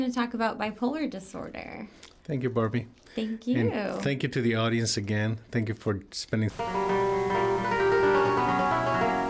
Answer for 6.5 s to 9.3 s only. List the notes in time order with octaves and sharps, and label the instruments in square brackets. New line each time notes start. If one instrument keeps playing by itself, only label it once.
[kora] A#3
F#3
G3
B2 G3
F#3
A#2 G3 A#3
G3
B4
A#4
A#2 G4
A#4
G3 D4
C#4
B2 C#4
B3
F#3 C#4
C#4
B2 E4
C#4
F#3
A#3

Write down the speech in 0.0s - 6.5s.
to talk about bipolar disorder. Thank you, Barbie. Thank you. And thank you to the audience again. Thank you for spending